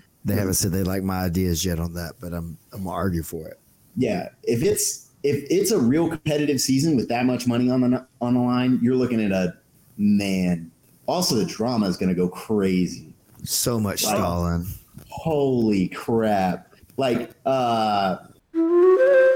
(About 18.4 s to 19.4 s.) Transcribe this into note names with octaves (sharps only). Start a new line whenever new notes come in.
E4
F4
F#4
C5
C#5
C5